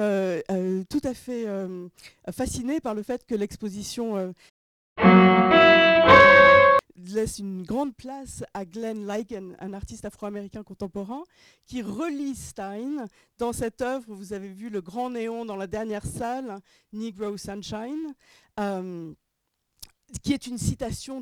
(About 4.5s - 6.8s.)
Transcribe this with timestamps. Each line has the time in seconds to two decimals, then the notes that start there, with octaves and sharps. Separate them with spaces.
4.98 F#3 A#3
5.51 E4
6.06 C5 C#5